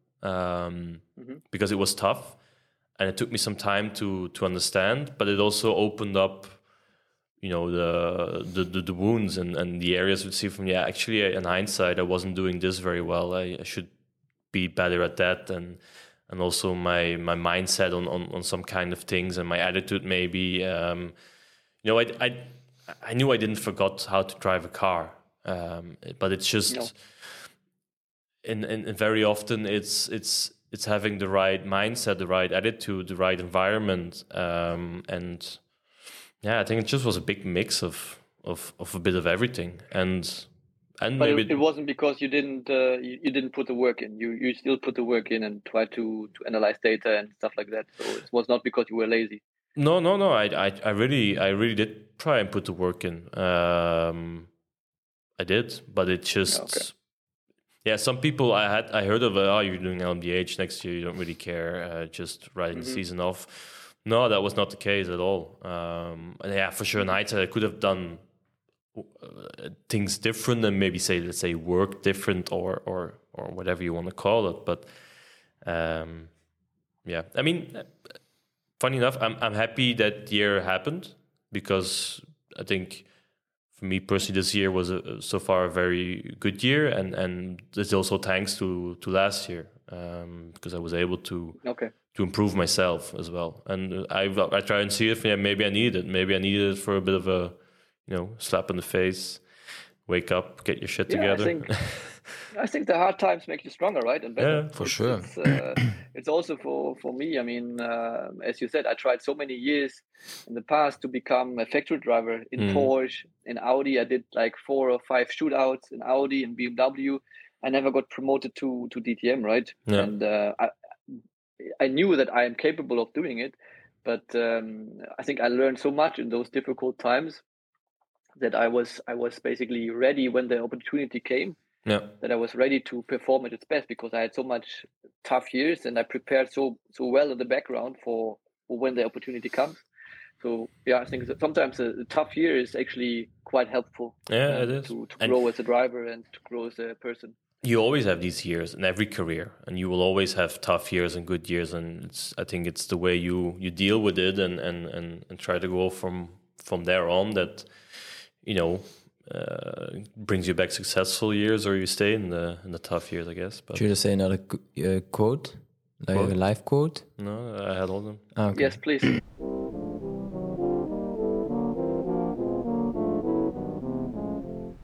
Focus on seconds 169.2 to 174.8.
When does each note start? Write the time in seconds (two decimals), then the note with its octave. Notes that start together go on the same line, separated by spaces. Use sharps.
169.39 G3 C4 E4 G4 A#4
169.68 G#2 F3 A3 D4
169.98 C3 E3 G3
170.28 C3 D#3 F#3
170.57 D3 G3 C4 F4
170.86 G3 A#3 D#4
171.15 G3 B3 E4 A4
171.45 D3 F#3 A#3
171.74 E3 G3 C4 F4 A#4
172.04 F3 A#3 D4 F#4
172.34 B2 G#3 C4 F4
172.63 D3 F#3 A#3
172.92 G#2 F3 A3 D4 F4
173.21 C#3 F#3 B3 E4 A4
173.51 G2 D#3 F#3 B3
173.80 C3 E3 G#3 B3
174.10 A2 F3 G#3 C#4
174.40 C3 F3 A3